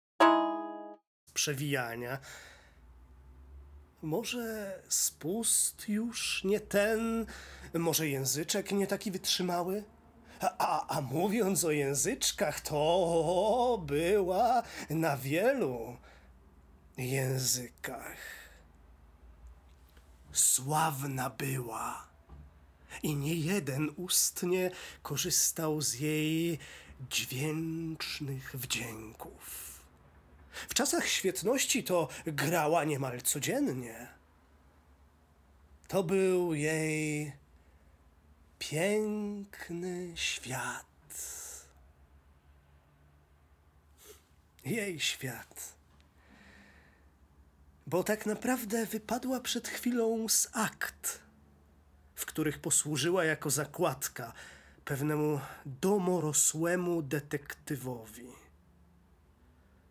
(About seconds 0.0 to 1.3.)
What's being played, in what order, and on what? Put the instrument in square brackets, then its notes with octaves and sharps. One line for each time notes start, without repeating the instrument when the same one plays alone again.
[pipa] G#3 D#4 E4 G#4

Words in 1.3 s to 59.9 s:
przewijania. Może spust już nie ten, może języczek nie taki wytrzymały? A, a, mówiąc o języczkach, to była na wielu językach. Sławna była i nie jeden ustnie korzystał z jej dźwięcznych wdzięków. W czasach świetności to grała niemal codziennie. To był jej piękny świat. Jej świat. Bo tak naprawdę wypadła przed chwilą z akt, w których posłużyła jako zakładka pewnemu domorosłemu detektywowi.